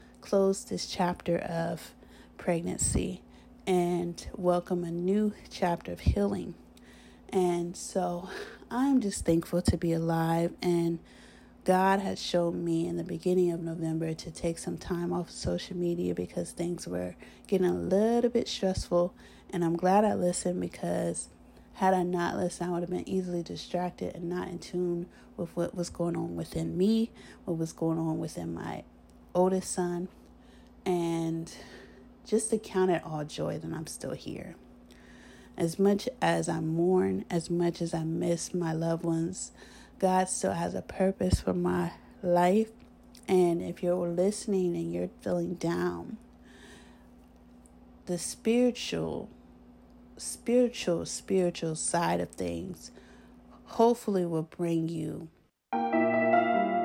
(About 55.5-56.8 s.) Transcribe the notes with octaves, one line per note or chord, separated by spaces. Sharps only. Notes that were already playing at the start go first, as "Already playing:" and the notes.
A#3 G5
A#2 E5
A#3 E5
A#3 F5
G3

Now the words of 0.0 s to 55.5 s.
close this chapter of pregnancy and welcome a new chapter of healing. And so I'm just thankful to be alive and God had shown me in the beginning of November to take some time off social media because things were getting a little bit stressful. And I'm glad I listened because had I not listened, I would have been easily distracted and not in tune with what was going on within me, what was going on within my oldest son, and just to count it all joy that I'm still here. As much as I mourn, as much as I miss my loved ones, God still has a purpose for my life. And if you're listening and you're feeling down, the spiritual, spiritual, spiritual side of things hopefully will bring you